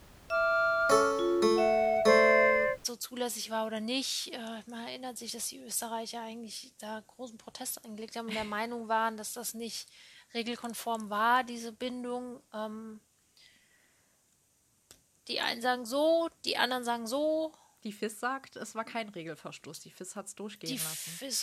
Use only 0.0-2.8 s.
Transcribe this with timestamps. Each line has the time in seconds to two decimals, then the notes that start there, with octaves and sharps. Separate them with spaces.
0.30 E5 D6 F6
0.90 C#4 A4
1.19 F4
1.42 A3
1.58 E5 F#5
2.05 A3 C5 D5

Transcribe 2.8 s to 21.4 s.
so zulässig war oder nicht. Äh, man erinnert sich, dass die Österreicher eigentlich da großen Protest eingelegt haben und der Meinung waren, dass das nicht regelkonform war, diese Bindung. Ähm, die einen sagen so, die anderen sagen so. Die FIS sagt, es war kein Regelverstoß. Die FIS hat es durchgehen die lassen. FIS